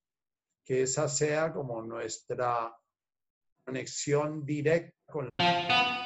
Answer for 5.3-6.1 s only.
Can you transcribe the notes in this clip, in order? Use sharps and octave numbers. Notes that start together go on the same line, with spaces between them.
F3
B3